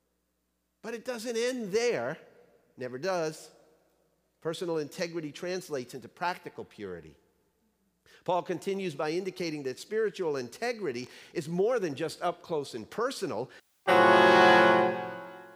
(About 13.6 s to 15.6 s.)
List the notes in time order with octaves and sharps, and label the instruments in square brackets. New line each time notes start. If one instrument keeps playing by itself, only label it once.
[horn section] A2 C3 F3 F#3 F#4 G#5